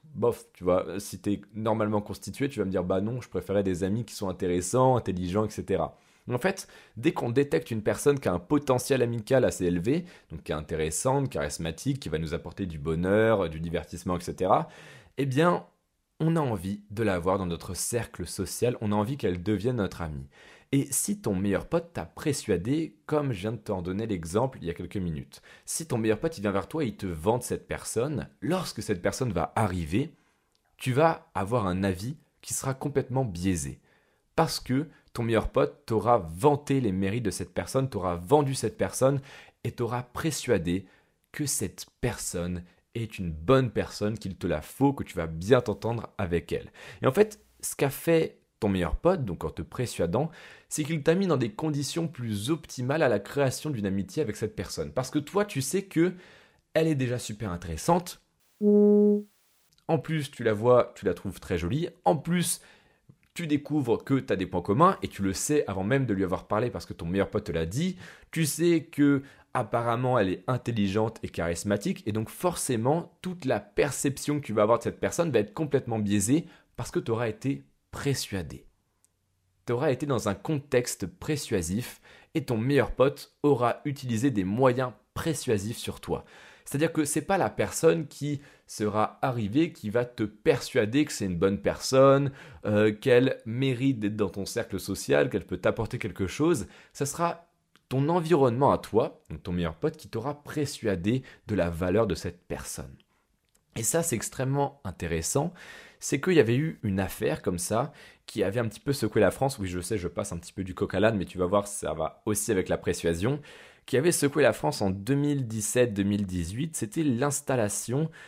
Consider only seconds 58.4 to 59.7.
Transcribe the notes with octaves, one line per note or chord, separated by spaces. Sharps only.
G#3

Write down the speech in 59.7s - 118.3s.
En plus, tu la vois, tu la trouves très jolie. En plus, tu découvres que tu as des points communs et tu le sais avant même de lui avoir parlé parce que ton meilleur pote te l'a dit. Tu sais que apparemment elle est intelligente et charismatique et donc forcément toute la perception que tu vas avoir de cette personne va être complètement biaisée parce que tu auras été persuadé. Tu auras été dans un contexte persuasif et ton meilleur pote aura utilisé des moyens persuasifs sur toi. C'est-à-dire que c'est pas la personne qui sera arrivée qui va te persuader que c'est une bonne personne, euh, qu'elle mérite d'être dans ton cercle social, qu'elle peut t'apporter quelque chose. Ça sera ton environnement à toi, donc ton meilleur pote, qui t'aura persuadé de la valeur de cette personne. Et ça, c'est extrêmement intéressant. C'est qu'il y avait eu une affaire comme ça qui avait un petit peu secoué la France. Oui, je sais, je passe un petit peu du coq à l'âne, mais tu vas voir, ça va aussi avec la persuasion qui avait secoué la France en 2017-2018, c'était l'installation